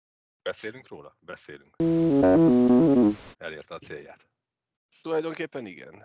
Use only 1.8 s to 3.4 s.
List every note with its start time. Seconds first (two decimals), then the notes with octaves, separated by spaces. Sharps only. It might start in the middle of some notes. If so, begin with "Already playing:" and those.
Already playing: E3
2.10 C#3
2.23 F#2
2.36 E3
2.49 B2
2.69 B2
2.80 E3
2.88 C#3
2.95 B2
3.03 G#2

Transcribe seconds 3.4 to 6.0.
Elérte a célját. Tulajdonképpen igen.